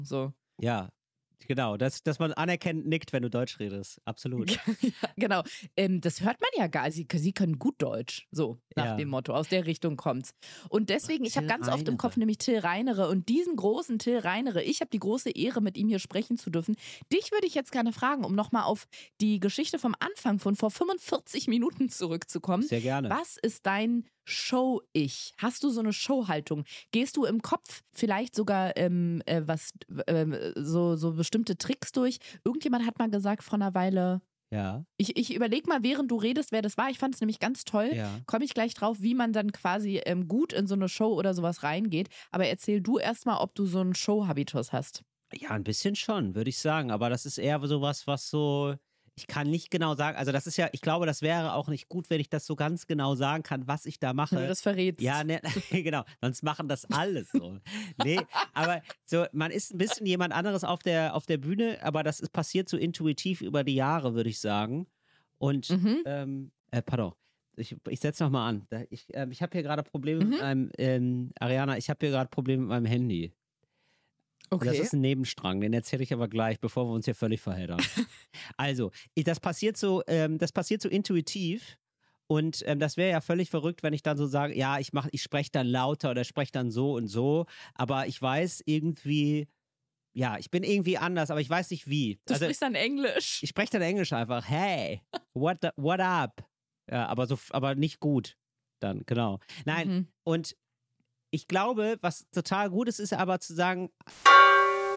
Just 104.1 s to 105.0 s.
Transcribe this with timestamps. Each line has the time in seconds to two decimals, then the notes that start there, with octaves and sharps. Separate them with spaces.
104.26 G4 C#5 D5 F6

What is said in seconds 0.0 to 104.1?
So. Ja, genau. Dass, dass man anerkennt nickt, wenn du Deutsch redest. Absolut. ja, genau. Ähm, das hört man ja gar. Sie, sie können gut Deutsch. So, nach Ja. dem Motto. Aus der Richtung kommt's. Und deswegen, ich habe ganz oft im Reinere. Kopf nämlich Till Reinere und diesen großen Till Reinere. Ich habe die große Ehre, mit ihm hier sprechen zu dürfen. Dich würde ich jetzt gerne fragen, um nochmal auf die Geschichte vom Anfang von vor 45 Minuten zurückzukommen. Sehr gerne. Was ist dein Show-Ich? Hast du so eine Showhaltung? Gehst du im Kopf vielleicht sogar ähm, äh, was ähm, so, so bestimmte Tricks durch? Irgendjemand hat mal gesagt vor einer Weile, Ja, ich, ich überlege mal, während du redest, wer das war. Ich fand es nämlich ganz toll. ja. Komme ich gleich drauf, wie man dann quasi ähm, gut in so eine Show oder sowas reingeht. Aber erzähl du erstmal, ob du so einen Show-Habitus hast. Ja, ein bisschen schon, würde ich sagen. Aber das ist eher sowas, was so. Ich kann nicht genau sagen, also das ist ja, ich glaube, das wäre auch nicht gut, wenn ich das so ganz genau sagen kann, was ich da mache. Wenn du das verrätst. Ja, ne, genau. Sonst machen das alles so. nee, aber so, man ist ein bisschen jemand anderes auf der, auf der Bühne, aber das ist passiert so intuitiv über die Jahre, würde ich sagen. Und, Mhm. ähm, äh, pardon. Ich, ich setze nochmal an. Ich, ähm, ich habe hier gerade Probleme Mhm. mit meinem, ähm, Ariana, ich habe hier gerade Probleme mit meinem Handy. Und Das Okay. ist ein Nebenstrang, den erzähle ich aber gleich, bevor wir uns hier völlig verheddern. also, das passiert so, ähm, das passiert so intuitiv. Und ähm, das wäre ja völlig verrückt, wenn ich dann so sage, ja, ich mach, ich spreche dann lauter oder spreche dann so und so. Aber ich weiß irgendwie, ja, ich bin irgendwie anders, aber ich weiß nicht wie. Du also sprichst dann Englisch. ich spreche dann Englisch einfach. Hey, what, the, what up? Ja, aber so, aber nicht gut. Dann genau. Nein, Mhm. und ich glaube, was total gut ist, ist aber zu sagen,